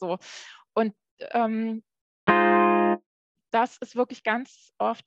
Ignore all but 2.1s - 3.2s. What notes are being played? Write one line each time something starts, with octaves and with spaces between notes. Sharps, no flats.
G#3 D#4 F4 C5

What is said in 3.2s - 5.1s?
das ist wirklich ganz oft